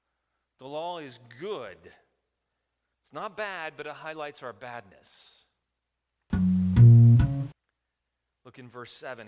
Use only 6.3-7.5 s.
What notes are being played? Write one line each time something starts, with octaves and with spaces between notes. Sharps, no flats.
F#2
A#2
C#3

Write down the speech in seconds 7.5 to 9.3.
Look in verse 7.